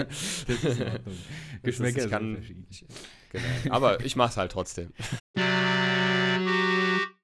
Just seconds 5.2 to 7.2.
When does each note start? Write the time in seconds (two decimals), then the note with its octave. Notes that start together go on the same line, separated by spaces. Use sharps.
5.37 C3 F#3 D5
6.46 F#4 G4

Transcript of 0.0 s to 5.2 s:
das ist in Ordnung. Geschmäcker ich kann, ich, genau. Aber ich mach's halt trotzdem.